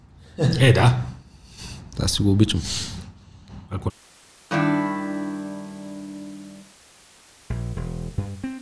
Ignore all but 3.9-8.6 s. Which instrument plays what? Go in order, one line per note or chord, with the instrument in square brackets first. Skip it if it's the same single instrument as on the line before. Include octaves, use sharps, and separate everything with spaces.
[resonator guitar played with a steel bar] G2 D#3 D4 E4
[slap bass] A#1
E1
G2
C4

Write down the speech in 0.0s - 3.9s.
Е, да. Аз си го обичам. Ако